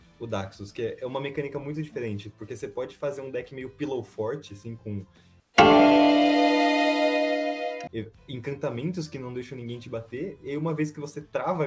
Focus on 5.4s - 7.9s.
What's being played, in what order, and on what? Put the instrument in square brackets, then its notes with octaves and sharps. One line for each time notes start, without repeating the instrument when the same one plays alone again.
[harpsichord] A3 F4 G4 [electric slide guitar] D4 [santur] E4 [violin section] B4 D#5 F5